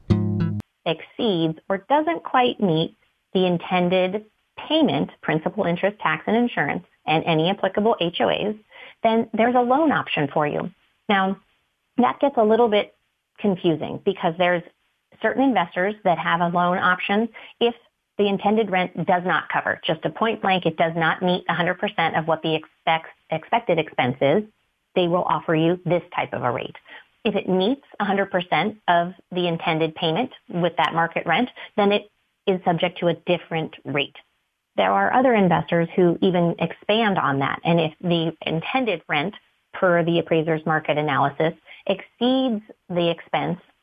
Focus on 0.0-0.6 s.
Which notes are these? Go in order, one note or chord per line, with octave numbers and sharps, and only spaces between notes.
G#2 F3
E3